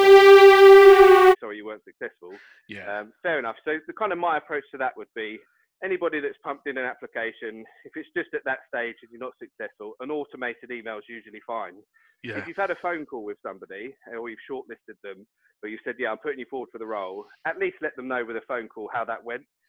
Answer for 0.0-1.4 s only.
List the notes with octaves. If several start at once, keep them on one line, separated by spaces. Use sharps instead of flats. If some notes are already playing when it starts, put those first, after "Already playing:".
Already playing: G4
G4
F#4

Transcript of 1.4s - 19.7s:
sorry, you weren't successful. Yeah. Um, fair enough. So the kind of my approach to that would be anybody that's pumped in an application, if it's just at that stage and you're not successful, an automated email is usually fine. Yeah. If you've had a phone call with somebody or you've shortlisted them, or you said, yeah, I'm putting you forward for the role, at least let them know with a phone call how that went.